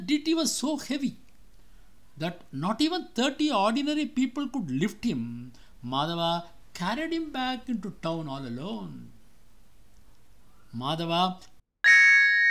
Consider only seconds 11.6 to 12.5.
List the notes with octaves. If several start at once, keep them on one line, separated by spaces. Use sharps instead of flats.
G#6 A#6 C#7